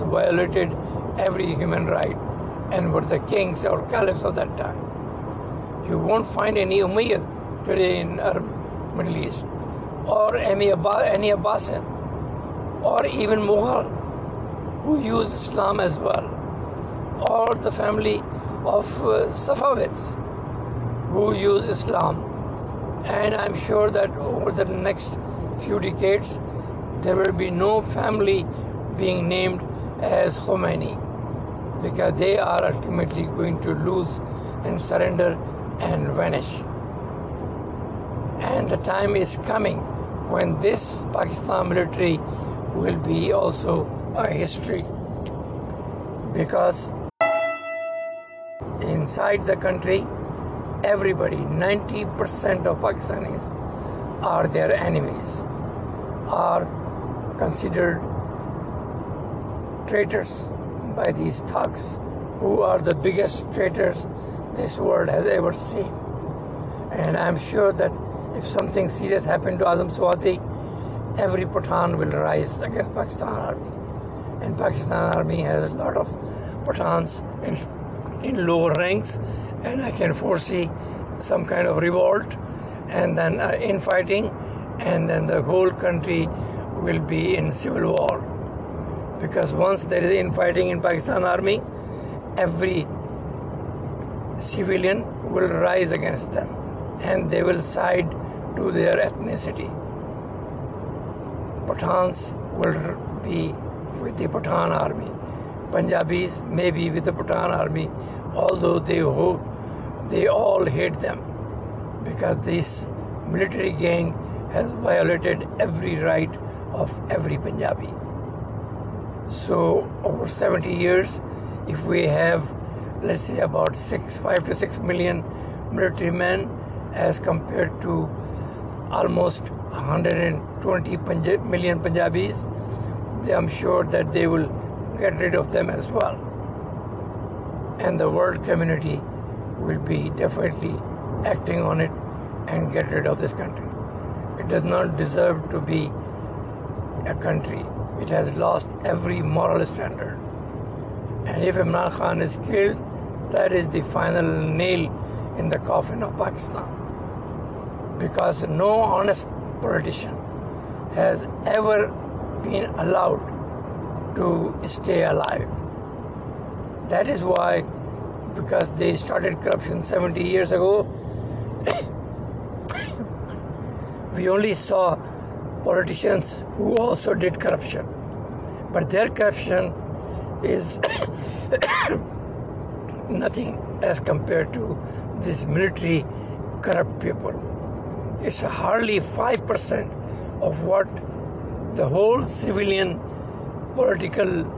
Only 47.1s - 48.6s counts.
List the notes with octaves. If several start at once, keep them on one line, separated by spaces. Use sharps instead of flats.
E5